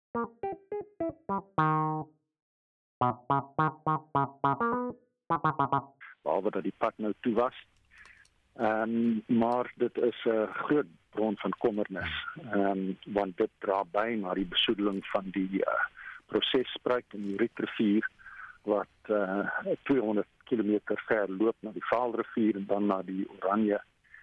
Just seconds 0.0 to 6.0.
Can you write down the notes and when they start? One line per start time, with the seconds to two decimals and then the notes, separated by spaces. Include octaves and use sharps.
0.15 A#3
0.43 G4
0.72 G#4
1.00 E4
1.29 G3
1.58 D#3
3.01 B2
3.30 C#3
3.59 D#3
3.87 D#3
4.15 C#3
4.44 C#3
4.60 A#3
4.72 B3
5.30 E3
5.44 D#3
5.59 C#3
5.72 C#3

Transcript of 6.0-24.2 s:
behalwe dat die pad nou toe was. Ehm um, maar dit is 'n groot bron van kommernis. Ehm um, want dit dra by na die besoedeling van die uh, prosesspruit in die Rietrivier wat uh, 200 km ver loop na die Vaalrivier en dan na die Oranje.